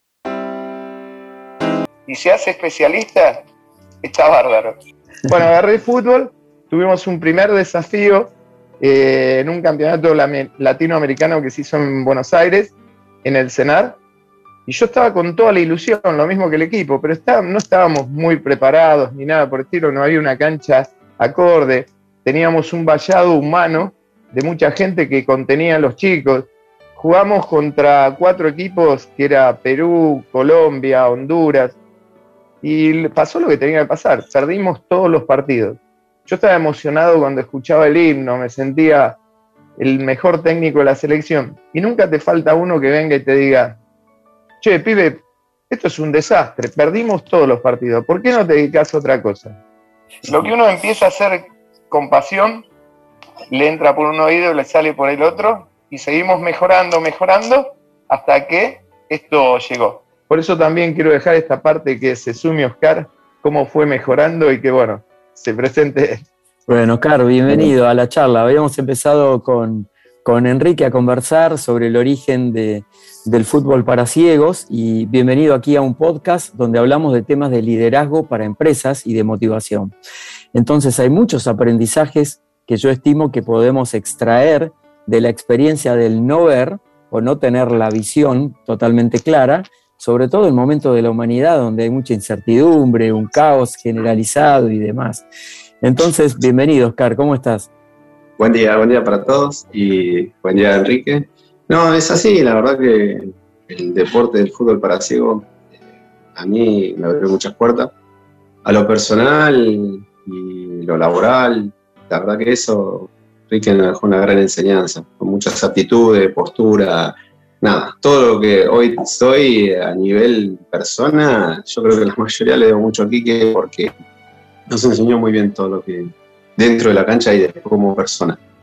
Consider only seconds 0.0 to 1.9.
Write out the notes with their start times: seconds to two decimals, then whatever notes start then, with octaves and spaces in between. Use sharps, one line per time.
0.25 G3 C4 E4
1.60 E3 G#3 C4 D#4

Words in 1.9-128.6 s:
y se hace especialista, está bárbaro. Bueno, agarré fútbol, tuvimos un primer desafío eh, en un campeonato latinoamericano que se hizo en Buenos Aires, en el CENAR, y yo estaba con toda la ilusión, lo mismo que el equipo, pero no estábamos muy preparados ni nada por el estilo, no había una cancha acorde, teníamos un vallado humano de mucha gente que contenía a los chicos. Jugamos contra cuatro equipos que era Perú, Colombia, Honduras, y pasó lo que tenía que pasar, perdimos todos los partidos. Yo estaba emocionado cuando escuchaba el himno, me sentía el mejor técnico de la selección. Y nunca te falta uno que venga y te diga, che, pibe, esto es un desastre, perdimos todos los partidos, ¿por qué no te dedicas a otra cosa? Lo que uno empieza a hacer con pasión, le entra por un oído y le sale por el otro, y seguimos mejorando, mejorando, hasta que esto llegó. Por eso también quiero dejar esta parte que se sume Oscar, cómo fue mejorando y que bueno, se presente. Bueno, Carlos, bienvenido a la charla. Habíamos empezado con, Enrique a conversar sobre el origen del fútbol para ciegos y bienvenido aquí a un podcast donde hablamos de temas de liderazgo para empresas y de motivación. Entonces hay muchos aprendizajes que yo estimo que podemos extraer de la experiencia del no ver o no tener la visión totalmente clara sobre todo en momento de la humanidad donde hay mucha incertidumbre, un caos generalizado y demás. Entonces, bienvenido, Oscar, ¿cómo estás? Buen día, buen día para todos y buen día, Enrique. No, es así, la verdad que el deporte del fútbol para ciego a mí me abrió muchas puertas. A lo personal y lo laboral, la verdad que eso, Enrique me dejó una gran enseñanza, con muchas aptitudes, postura, nada, todo lo que hoy soy a nivel persona, yo creo que la mayoría le debo mucho a Quique porque nos enseñó muy bien todo lo que dentro de la cancha y después como persona.